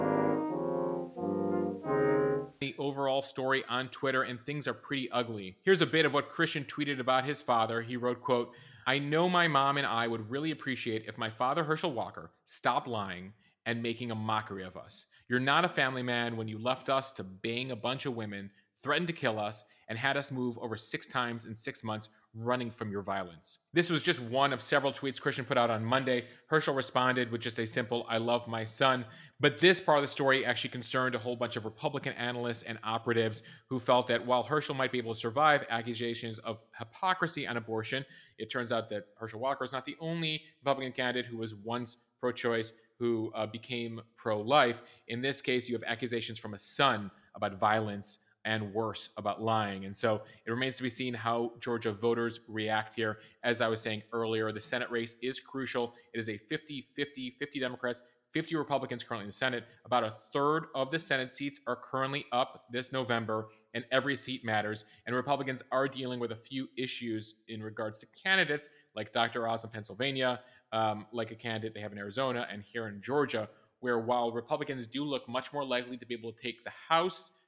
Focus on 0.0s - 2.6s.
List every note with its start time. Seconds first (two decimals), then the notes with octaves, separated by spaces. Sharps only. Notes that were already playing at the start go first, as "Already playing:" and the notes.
Already playing: G#1 G2 D#3 A#3
0.15 D#4
0.48 D#2 C#3 F3 C4
1.16 G2 F3 A#3
1.50 F4
1.84 D#2 C#3 G#3 C4 D#4